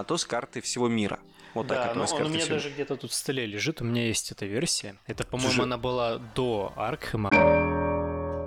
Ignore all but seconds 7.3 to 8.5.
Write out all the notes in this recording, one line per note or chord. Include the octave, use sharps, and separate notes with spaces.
E1 C#5 D5 A#5 G6 D7